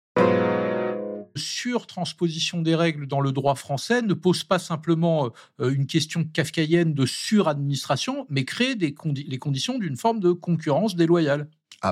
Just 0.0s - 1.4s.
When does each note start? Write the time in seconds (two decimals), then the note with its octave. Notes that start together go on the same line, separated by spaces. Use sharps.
0.16 G#2 B2 F#3 G#3 F4 B4 C5